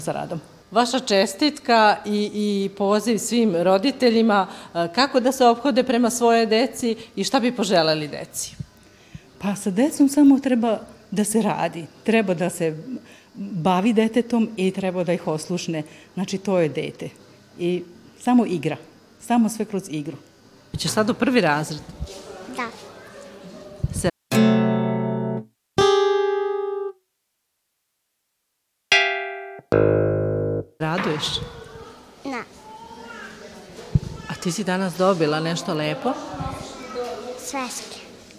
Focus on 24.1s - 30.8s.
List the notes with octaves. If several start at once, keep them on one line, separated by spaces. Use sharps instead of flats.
C3 F#3 A3
G4 G#4
G4 E5 F5 G#5
G#1